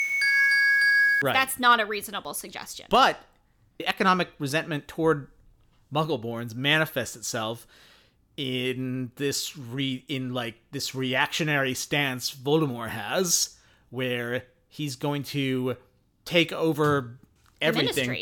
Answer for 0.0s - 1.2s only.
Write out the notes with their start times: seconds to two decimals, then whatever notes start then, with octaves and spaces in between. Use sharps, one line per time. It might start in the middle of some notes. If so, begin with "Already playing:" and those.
Already playing: C#7
0.21 G#6
0.51 G#6
0.81 G#6